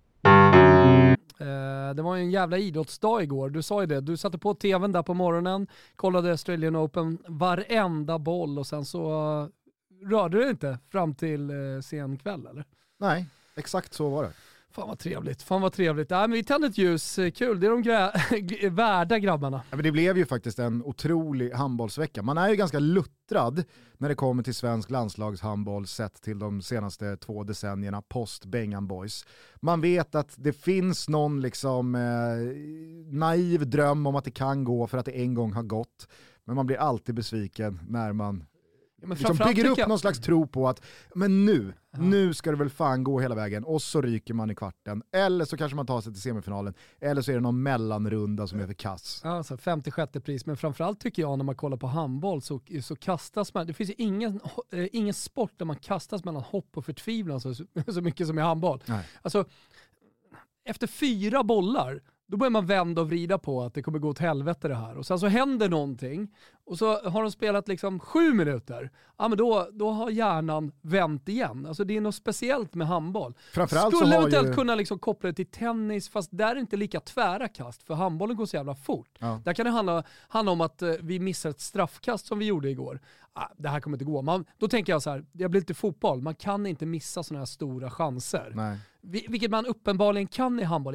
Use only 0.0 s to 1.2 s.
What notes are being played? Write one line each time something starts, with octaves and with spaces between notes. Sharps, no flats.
G2 D3
F#2
C3